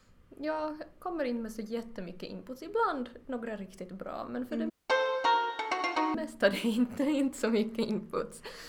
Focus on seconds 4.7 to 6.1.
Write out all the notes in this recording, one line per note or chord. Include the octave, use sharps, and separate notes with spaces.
A4 C5
F#4 A#4
A4
F#4
F4
D#4 F#4